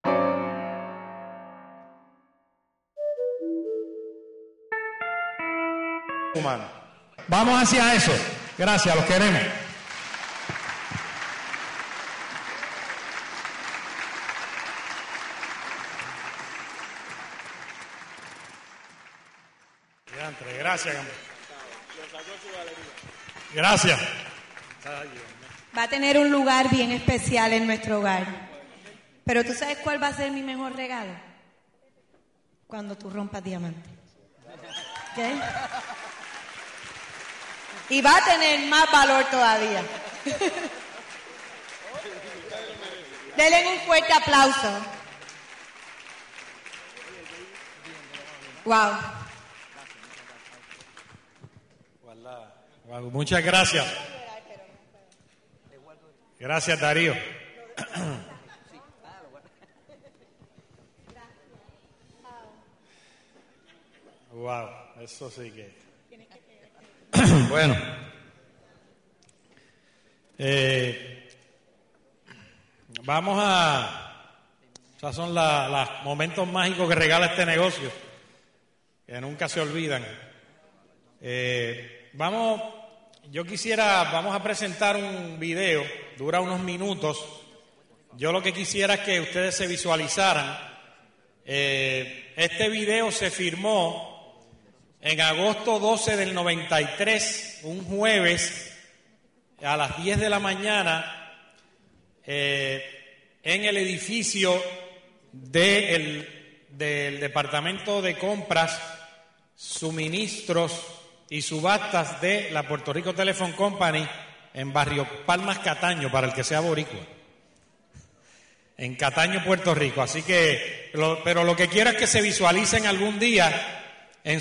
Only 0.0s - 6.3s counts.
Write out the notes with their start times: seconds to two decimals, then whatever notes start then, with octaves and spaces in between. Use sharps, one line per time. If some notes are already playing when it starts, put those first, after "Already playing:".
0.04 G#1 F#3 C#4 C5 D5
2.97 D5
3.17 B4
3.40 E4
3.64 A4
4.72 A4
5.01 F5
5.39 E4
6.09 C#5